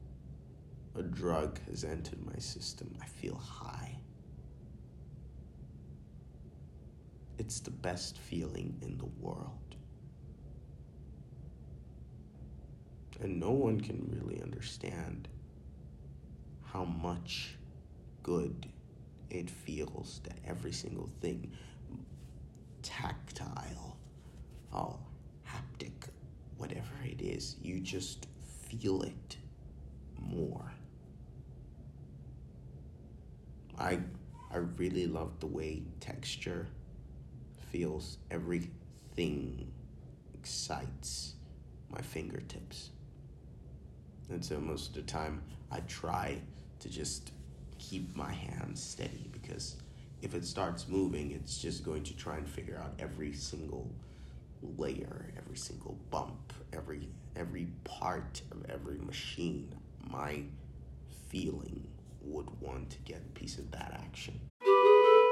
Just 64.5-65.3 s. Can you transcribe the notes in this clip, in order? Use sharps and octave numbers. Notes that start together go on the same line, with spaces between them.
G4 B4
G#4
A4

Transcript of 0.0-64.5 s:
a drug has entered my system. I feel high. It's the best feeling in the world. And no one can really understand how much good it feels that every single thing tactile, oh, haptic, whatever it is, you just feel it more. I I really love the way texture feels. Everything excites my fingertips. And so most of the time I try to just keep my hands steady because if it starts moving, it's just going to try and figure out every single layer, every single bump, every every part of every machine. My feeling would want to get a piece of that action.